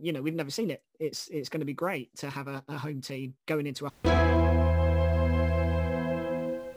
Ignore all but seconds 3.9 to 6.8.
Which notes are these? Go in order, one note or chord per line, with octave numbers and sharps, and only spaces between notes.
E2 E3 B3 E4 C5 G#5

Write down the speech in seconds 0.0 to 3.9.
You know, we've never seen it. It's it's going to be great to have a, a home team going into a